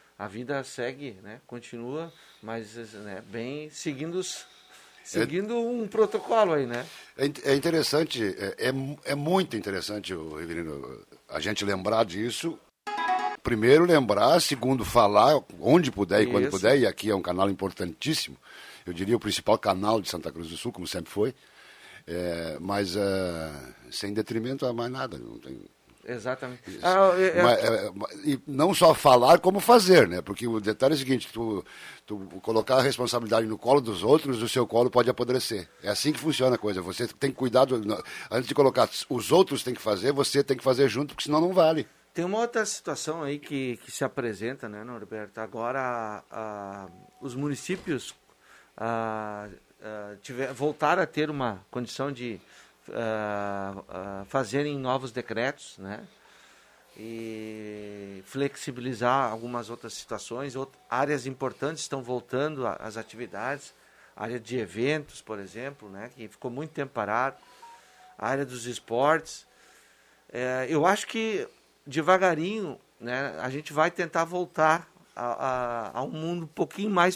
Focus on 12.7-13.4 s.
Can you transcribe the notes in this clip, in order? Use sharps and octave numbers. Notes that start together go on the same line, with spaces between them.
G#4
E4
F#4
G#4